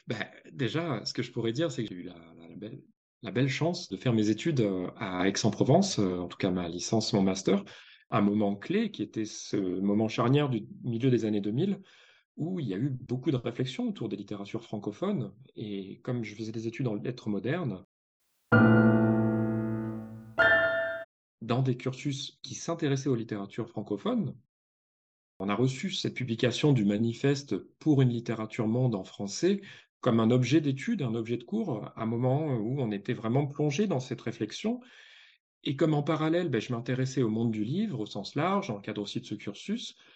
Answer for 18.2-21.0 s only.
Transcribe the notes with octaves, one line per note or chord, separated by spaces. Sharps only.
A#1 A2 B4 D6 F6
E5 F6 G6 A6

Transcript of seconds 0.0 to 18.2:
Ben, déjà, ce que je pourrais dire, c'est que j'ai eu la, belle, la, belle, chance de faire mes études euh, à Aix-en-Provence, euh, en tout cas ma licence, mon master, un moment clé qui était ce moment charnière du milieu des années 2000 où il y a eu beaucoup de réflexions autour des littératures francophones. Et comme je faisais des études en lettres modernes,